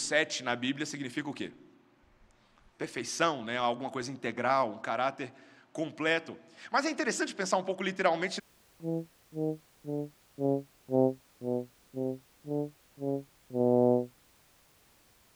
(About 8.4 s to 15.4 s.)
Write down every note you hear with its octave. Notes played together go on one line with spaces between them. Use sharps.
E3
D#3
D3
C#3
C3
B2
C3
D3
C#3
B2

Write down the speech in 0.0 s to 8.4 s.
7 na Bíblia significa o quê? Perfeição, né? alguma coisa integral, um caráter completo. Mas é interessante pensar um pouco literalmente